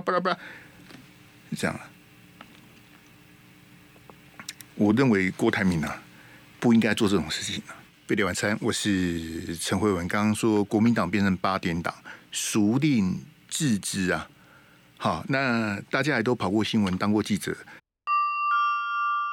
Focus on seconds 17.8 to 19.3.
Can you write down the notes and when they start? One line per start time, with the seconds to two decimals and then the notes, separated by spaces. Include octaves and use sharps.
18.07 D6
18.51 F6